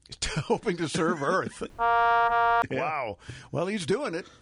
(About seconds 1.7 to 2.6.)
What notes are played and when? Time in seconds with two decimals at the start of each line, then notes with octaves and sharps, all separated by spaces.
1.80 A#3
2.29 A#3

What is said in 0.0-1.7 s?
Hoping to serve Earth.